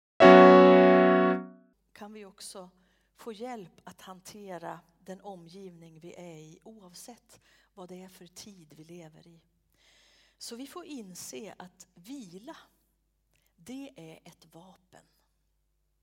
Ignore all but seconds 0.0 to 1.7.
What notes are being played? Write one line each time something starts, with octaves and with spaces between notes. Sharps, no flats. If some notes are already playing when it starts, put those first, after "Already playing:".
F#3 B3 C#4 F#4 C#5 E5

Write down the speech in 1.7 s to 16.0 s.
kan vi också få hjälp att hantera den omgivning vi är i oavsett vad det är för tid vi lever i. Så vi får inse att vila, det är ett vapen.